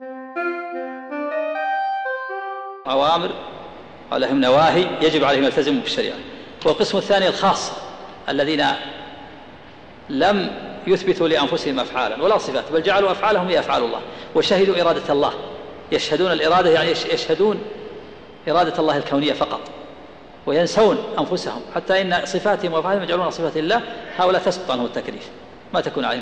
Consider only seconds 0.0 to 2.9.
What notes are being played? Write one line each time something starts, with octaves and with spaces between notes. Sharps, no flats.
C4
F4
C4
D4
D#5
G5
C5
G4